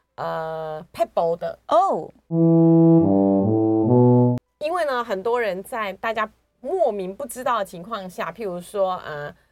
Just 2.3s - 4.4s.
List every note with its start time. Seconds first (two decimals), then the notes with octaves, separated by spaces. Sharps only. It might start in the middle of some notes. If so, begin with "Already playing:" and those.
Already playing: E3
3.01 G2
3.43 A2
3.86 B2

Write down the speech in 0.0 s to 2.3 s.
呃 pebble 的哦。